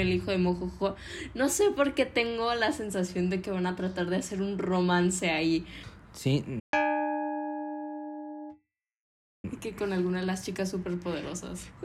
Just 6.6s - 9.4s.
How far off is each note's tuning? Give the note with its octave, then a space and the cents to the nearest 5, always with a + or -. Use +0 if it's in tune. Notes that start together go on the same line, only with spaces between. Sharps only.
D4 +45 G#5 +0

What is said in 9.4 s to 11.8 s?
Que con alguna de las chicas superpoderosas.